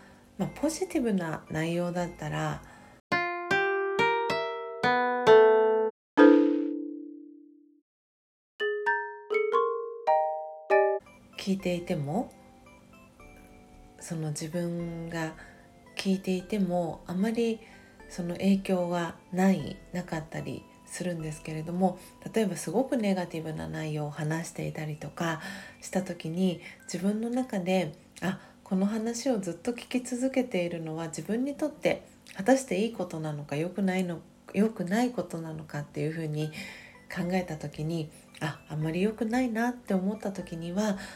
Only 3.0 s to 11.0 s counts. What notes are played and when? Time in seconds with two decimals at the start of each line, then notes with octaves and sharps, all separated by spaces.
3.12 F4
3.51 G4
3.99 A#4
4.30 E5
4.83 B3
5.27 A3
6.17 D4 E4 A4 B4 C5
8.60 G#4 A6 F#7
8.86 A#5 G6 A6
9.30 G#4 A4 C#7
9.52 A#4 C6 C#6
10.07 D#5 G5 A#5
10.70 G4 D5 D#5 G#5 A6 D7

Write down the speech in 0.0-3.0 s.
まあ、ポジティブな内容だったら